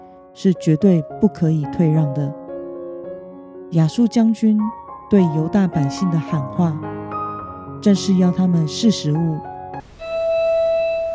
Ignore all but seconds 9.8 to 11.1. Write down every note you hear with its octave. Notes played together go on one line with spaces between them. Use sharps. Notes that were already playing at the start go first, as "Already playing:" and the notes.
E5